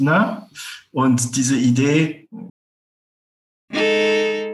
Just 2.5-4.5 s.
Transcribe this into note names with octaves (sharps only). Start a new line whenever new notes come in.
G#3 D#4 A4